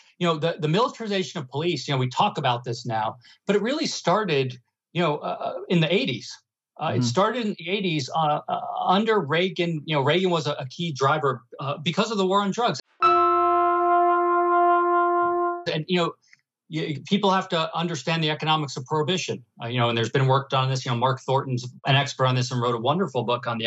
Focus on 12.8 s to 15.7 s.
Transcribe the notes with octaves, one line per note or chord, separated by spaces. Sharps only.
F4 F5 E6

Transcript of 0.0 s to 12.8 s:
you know the, the militarization of police you know we talk about this now but it really started you know uh, uh in the 80s uh, mm-hmm. It started in the 80s uh, uh, under Reagan. You know, Reagan was a, a key driver uh, because of the war on drugs.